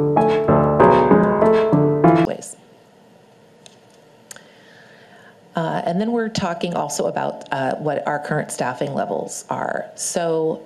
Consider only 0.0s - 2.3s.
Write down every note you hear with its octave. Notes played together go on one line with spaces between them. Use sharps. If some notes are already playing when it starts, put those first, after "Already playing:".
Already playing: D3
A3 G#5
D2 A4
B1 G#4
G#3
A3
D3
E3 F4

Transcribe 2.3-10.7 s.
ways. Uh, and then we're talking also about uh, what our current staffing levels are. So,